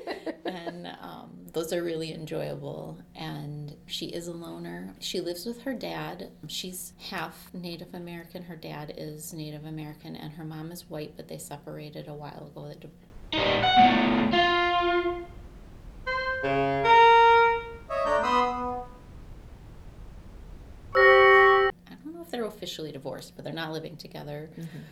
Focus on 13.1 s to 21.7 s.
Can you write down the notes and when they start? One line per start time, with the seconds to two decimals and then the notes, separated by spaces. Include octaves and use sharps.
13.34 G3 D#4
13.64 F#5
13.77 B2 A3
14.33 F4
16.07 C5
16.43 C#3
16.84 A#4
17.90 C#5 D#5 E5
18.06 A3 D4 D5 A#5 G6
18.23 B3 B5 C6 D#6 E6
18.49 B3
20.95 G4 C5 C#6 E6 A#6